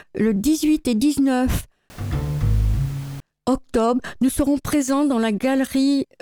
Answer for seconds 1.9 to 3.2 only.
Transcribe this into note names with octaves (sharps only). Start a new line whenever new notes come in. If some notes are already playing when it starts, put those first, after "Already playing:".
G1
D2 D3
G#1
C#3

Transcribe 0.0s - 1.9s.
le 18 et 19